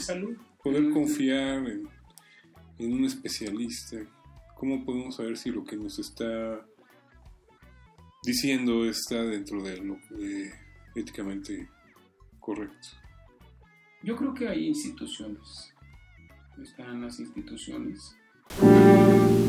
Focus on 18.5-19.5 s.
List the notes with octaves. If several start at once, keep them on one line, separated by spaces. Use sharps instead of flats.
A#2 F3 G3 A3 D4 F#4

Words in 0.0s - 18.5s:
salud. poder confiar en, en un especialista. ¿Cómo podemos saber si lo que nos está diciendo está dentro de lo éticamente correcto? Yo creo que hay instituciones, están las instituciones,